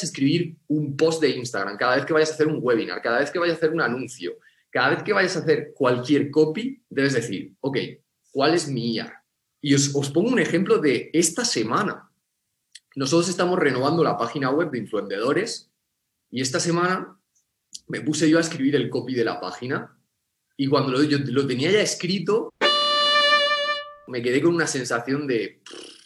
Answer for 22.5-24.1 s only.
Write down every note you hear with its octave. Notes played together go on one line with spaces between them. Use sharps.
D5